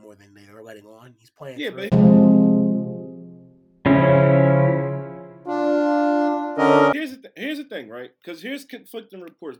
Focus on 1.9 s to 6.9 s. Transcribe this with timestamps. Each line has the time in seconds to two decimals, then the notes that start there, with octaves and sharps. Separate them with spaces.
1.92 C3 F3 G#3
3.86 C#3 F3 C#4 E4
5.47 D4 F4
6.58 D3 C#4 A#4 D#5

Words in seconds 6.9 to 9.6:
here's the th- here's the thing, right? Because here's conflicting reports.